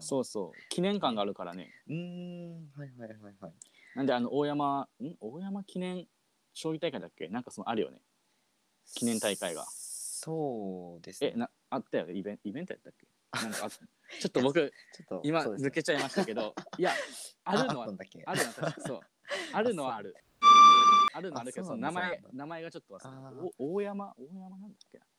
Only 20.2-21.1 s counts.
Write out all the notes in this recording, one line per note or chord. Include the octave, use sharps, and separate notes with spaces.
D6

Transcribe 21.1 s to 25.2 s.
あるのはあるけど名前名前がちょっと忘れた。お大山？大山なんだっけな？